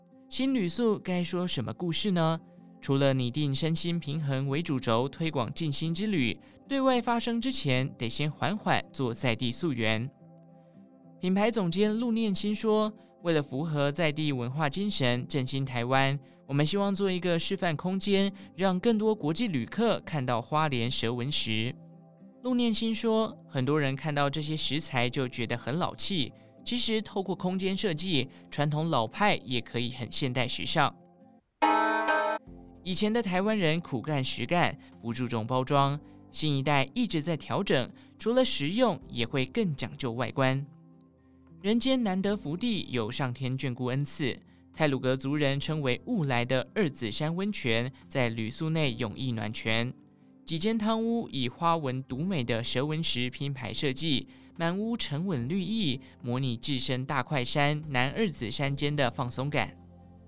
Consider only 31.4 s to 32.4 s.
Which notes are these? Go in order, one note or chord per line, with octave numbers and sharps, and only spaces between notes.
A3 D#4 G#4
A3 D#4 G#4